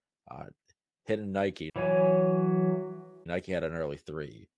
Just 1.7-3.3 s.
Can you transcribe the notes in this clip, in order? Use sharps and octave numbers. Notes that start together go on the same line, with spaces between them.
E3 F#3 C#5 G#5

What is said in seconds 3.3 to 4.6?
Nike had an early three.